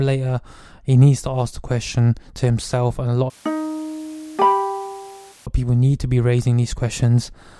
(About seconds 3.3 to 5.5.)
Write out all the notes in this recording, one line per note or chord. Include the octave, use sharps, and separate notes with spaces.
D#4
G4 B5